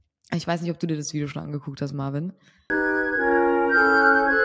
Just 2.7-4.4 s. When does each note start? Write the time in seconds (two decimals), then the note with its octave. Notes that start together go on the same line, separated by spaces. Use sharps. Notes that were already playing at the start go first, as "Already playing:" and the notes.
Already playing: D#4 G4 B4 F#6 G#6
3.15 C#4 F4 A#4
3.71 C#4 E4 A4 F6 G6
3.98 F#6
4.13 G6
4.26 A4 C5 F#6 G#6